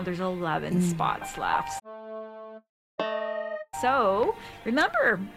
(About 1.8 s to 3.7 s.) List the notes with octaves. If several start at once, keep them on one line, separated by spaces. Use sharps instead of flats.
A3
A3 D#5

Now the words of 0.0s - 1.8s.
There's 11 mm. spots left.